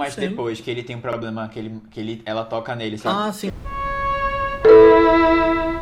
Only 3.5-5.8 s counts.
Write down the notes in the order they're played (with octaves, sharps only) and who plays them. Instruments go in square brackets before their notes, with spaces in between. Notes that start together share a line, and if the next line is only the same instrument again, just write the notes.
[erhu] C#5
[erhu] E4 [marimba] A4 B4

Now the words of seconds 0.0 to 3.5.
mas Sam. depois, que ele tem um problema, que, ele, que ele, ela toca nele, sabe? Ah, sim,